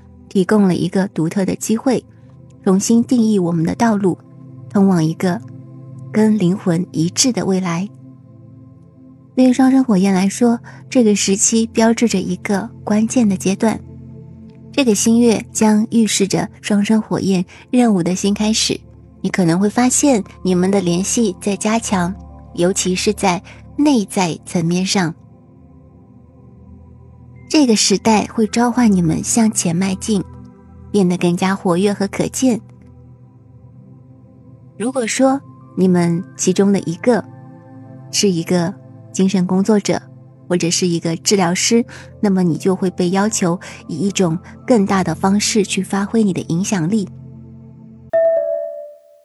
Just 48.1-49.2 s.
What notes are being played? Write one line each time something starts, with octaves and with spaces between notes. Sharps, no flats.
E5
E5
D5